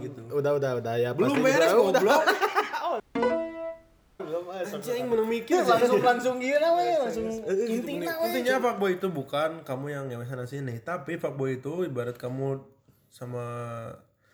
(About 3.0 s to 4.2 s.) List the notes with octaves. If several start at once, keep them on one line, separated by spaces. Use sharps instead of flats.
A#3
B4
E4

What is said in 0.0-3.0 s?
enggak gitu. Udah udah udah ya belum pasti beres udah- goblok Oh,